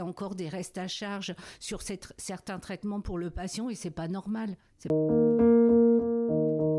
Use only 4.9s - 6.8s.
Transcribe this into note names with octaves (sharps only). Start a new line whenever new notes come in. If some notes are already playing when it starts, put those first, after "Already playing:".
Already playing: D#3
A#3
A#3
A#3
A#3
D#3
D#3